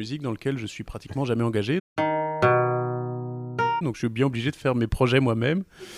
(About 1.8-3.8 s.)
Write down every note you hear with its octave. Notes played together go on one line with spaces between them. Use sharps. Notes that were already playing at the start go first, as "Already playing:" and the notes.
D#3
B2
A#4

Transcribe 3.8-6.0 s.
Donc je suis bien obligé de faire mes projets moi-même